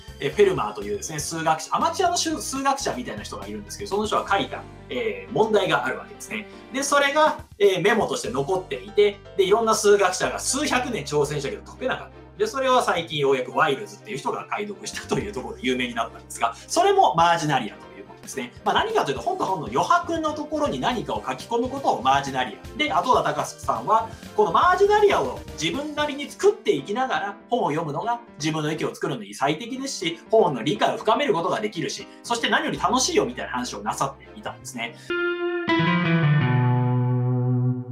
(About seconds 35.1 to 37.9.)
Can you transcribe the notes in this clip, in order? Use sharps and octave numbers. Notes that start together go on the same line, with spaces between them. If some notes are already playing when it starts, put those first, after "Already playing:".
Already playing: F4
E4
E3
F3
E3
D3
B2